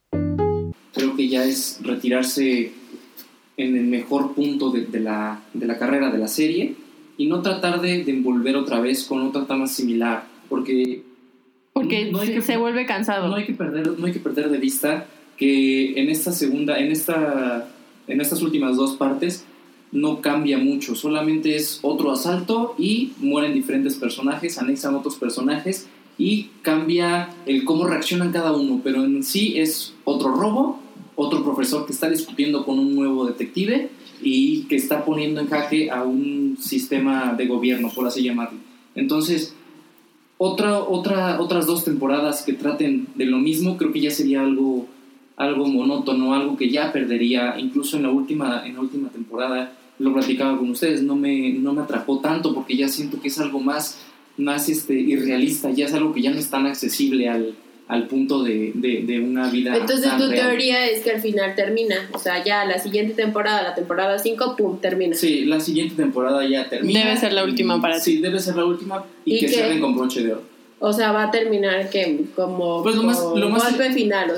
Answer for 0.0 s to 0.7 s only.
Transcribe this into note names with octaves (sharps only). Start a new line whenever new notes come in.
F#2 E3 B3 D4 E4
G#4